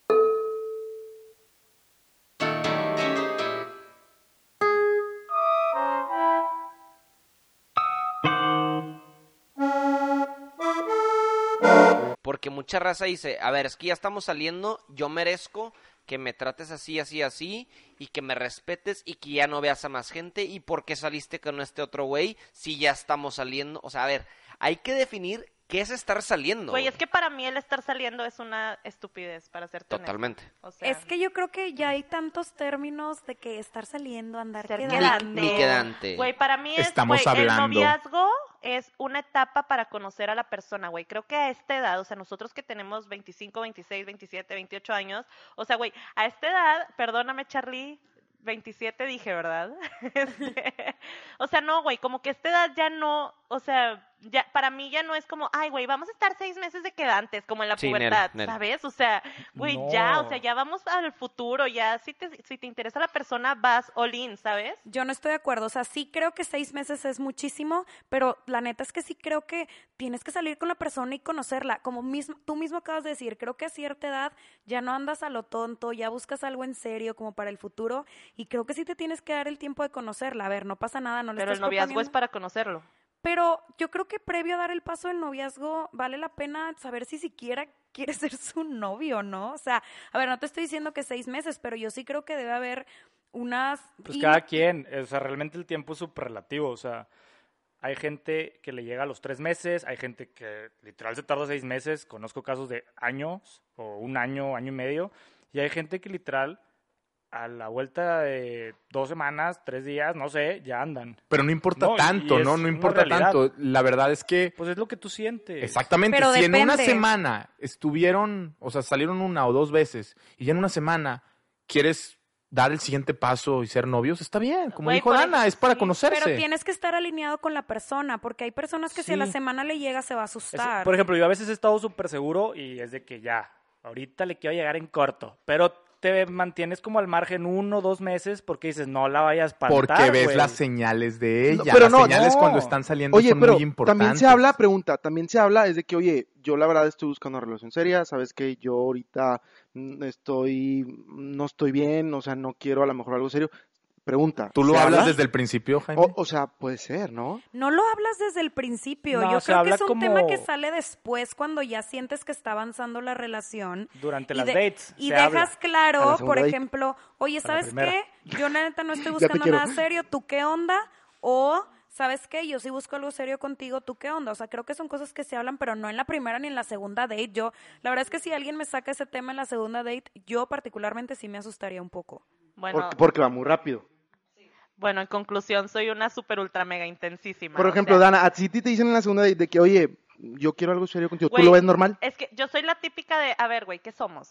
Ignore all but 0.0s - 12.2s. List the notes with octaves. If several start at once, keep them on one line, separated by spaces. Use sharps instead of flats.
A4
A#2 D#3 A3 F4 A4 F#5
D#3 F#3 G3 A3 E4 F4
C#4 G4 C#5 E5 G#5 A#5
D#4 G#4 C5
A#2 G3 E4 G5 G#5
G#4
E5 D6 D#6
C#4 C5 A#5 C6
E4 G5 B5
F#5 D#6 E6
D#3 C5 F#5 D6 G6
C#4
E4 E5 D6
A4
F#3 A3 D4 A#4 B4 F5
B2